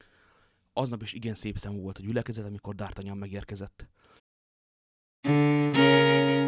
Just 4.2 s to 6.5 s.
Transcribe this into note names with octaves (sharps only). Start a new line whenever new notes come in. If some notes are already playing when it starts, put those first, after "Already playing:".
D3
C#3 C#4 A#4